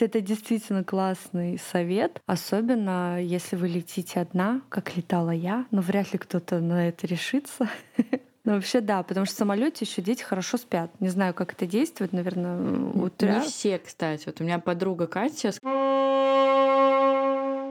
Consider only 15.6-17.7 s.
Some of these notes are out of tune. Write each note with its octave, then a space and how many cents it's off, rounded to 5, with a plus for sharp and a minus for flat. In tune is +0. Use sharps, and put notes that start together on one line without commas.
C#4 -45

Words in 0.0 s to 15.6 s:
это действительно классный совет, особенно если вы летите одна, как летала я, но вряд ли кто-то на это решится. Ну, вообще, да, потому что в самолете еще дети хорошо спят. Не знаю, как это действует, наверное, утра. Не все, кстати. Вот у меня подруга Катя, с